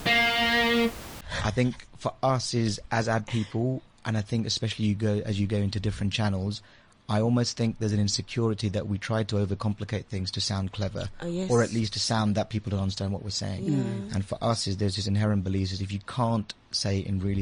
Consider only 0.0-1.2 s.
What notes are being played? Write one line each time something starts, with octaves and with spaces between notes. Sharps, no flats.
A#3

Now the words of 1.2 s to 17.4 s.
I think for us is as ad people, and I think especially you go as you go into different channels. I almost think there's an insecurity that we try to overcomplicate things to sound clever, Oh, yes. or at least to sound that people don't understand what we're saying. And for us, is there's this inherent belief is if you can't say in really